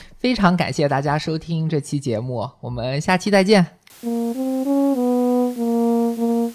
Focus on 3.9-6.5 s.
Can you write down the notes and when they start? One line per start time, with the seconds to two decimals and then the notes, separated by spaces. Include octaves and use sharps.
4.03 A#3
4.35 C4
4.66 C#4
4.95 B3
5.57 A#3
6.18 A#3